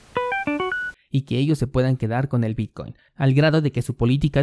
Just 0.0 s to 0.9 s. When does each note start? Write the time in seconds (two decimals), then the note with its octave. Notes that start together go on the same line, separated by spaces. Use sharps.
0.17 B4
0.32 G5
0.47 D4
0.60 F#4
0.72 F#6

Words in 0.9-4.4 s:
y que ellos se puedan quedar con el Bitcoin, al grado de que su política